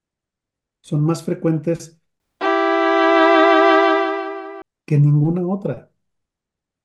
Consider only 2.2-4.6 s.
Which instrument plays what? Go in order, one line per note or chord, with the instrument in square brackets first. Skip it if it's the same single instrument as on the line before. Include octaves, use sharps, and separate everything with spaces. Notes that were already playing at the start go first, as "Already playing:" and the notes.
[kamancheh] E4 G4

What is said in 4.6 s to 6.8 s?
que ninguna otra.